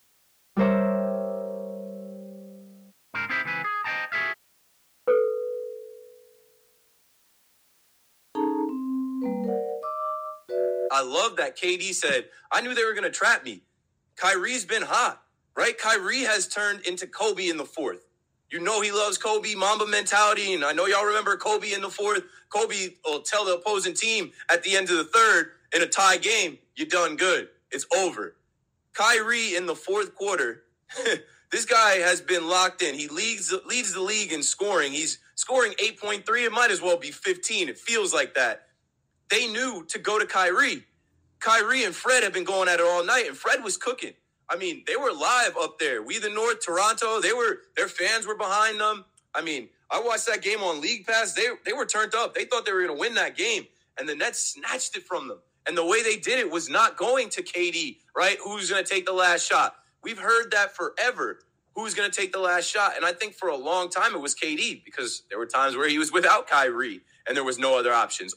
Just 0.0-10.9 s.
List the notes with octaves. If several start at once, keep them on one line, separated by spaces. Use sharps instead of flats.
G3 G4 A#4 C5 C#5 E5
G#2 C#3 A#4 C5
C4 D#4 E4 A#4 C5 E5
C#2 E3 C4 B4 G#5
G#4
C5 D#5 F#5 G5 A5 A#5
F#4 G#4 A4 E5 F5
A4 B4
C#4 D#4 G#4 A4 A5 A#5
C4
G3 A#3 B4
A#4 C5 D5 F#5
D#5 D6 E6
F#4 B4 D5 E5